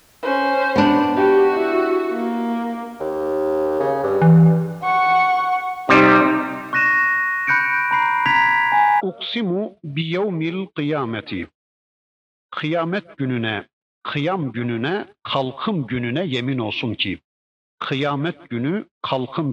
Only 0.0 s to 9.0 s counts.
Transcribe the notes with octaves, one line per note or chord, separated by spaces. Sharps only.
C#4 C5
B3 D4
F#4 G4
E4
A#3
D#2
C#3
G2
E3
F#5 C#6
C3 G3 D#4
C#6 F#6 A#6 D#7 E7
B5 F#6 G6 C#7 D7
A#5 B5 C7
A#5 G#6 B6 F7
G#5